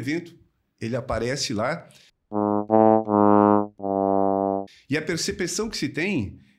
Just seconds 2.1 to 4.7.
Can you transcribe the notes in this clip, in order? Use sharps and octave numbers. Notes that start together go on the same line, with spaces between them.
G#2
A2
G#2
G2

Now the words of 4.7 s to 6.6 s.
e a percepção que se tem